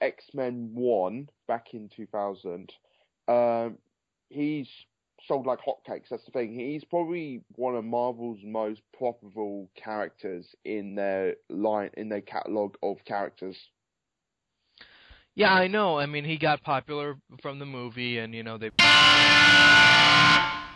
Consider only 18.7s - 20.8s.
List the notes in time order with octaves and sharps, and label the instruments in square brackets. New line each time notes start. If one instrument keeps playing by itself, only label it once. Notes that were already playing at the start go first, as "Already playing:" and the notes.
[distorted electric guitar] D4 F4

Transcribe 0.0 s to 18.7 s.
X Men One back in two thousand, um, he's sold like hotcakes. That's the thing. He's probably one of Marvel's most profitable characters in their line in their catalog of characters. yeah, I know. I mean, he got popular from the movie and, you know, they